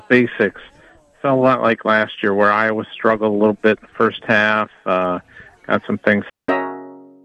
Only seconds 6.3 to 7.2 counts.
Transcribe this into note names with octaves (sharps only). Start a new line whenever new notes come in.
C#4 F#4 A#4 D#5 E5 A#5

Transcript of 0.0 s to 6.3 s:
basics felt a lot like last year where Iowa struggled a little bit in the first half, uh got some things